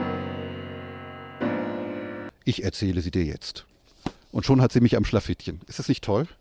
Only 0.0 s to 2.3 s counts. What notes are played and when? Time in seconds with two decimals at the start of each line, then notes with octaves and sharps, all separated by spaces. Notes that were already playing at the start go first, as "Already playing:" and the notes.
Already playing: F#1 F#2 D#3 F#3 B3
1.40 A#1 G#2 F3 B3 D4